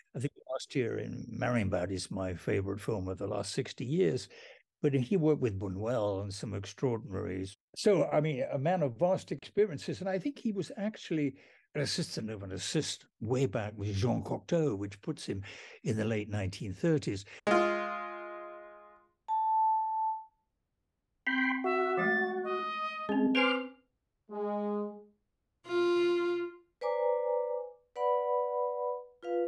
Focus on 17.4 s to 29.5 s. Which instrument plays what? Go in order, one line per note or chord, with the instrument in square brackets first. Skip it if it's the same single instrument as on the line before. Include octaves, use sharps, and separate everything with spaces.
[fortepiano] G#3 F4
[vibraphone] A5
[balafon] C4 [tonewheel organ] G5 B5 C6
[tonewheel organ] F#4 [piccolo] E5
[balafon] F3 G#3 A3 [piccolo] A6
[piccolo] D#5
[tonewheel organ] G#3 [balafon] C4 C#4
[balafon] B4 C5 G#5 [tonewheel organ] C6 D6 F6 [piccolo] F7
[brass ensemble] G#3
[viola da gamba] F4
[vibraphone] B4 C5 D5 G#5 A#5 D6
B4 D5 F#5 B5
F4 B4 F5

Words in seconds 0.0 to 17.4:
I think last year in Marienbad is my favorite film of the last sixty years. But he worked with Buñuel and some extraordinaries. So, I mean, a man of vast experiences, and I think he was actually an assistant of an assistant way back with Jean Cocteau, which puts him in the late 1930s.